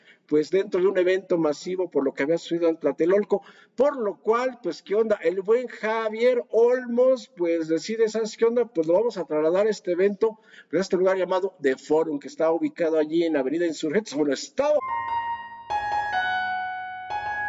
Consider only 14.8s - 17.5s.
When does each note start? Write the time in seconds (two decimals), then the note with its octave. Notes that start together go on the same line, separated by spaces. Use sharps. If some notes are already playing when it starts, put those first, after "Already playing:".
Already playing: C6
14.88 A#5
15.08 A#5
15.70 G#5
15.92 G#5
16.13 F#5
17.10 G#5
17.26 G#5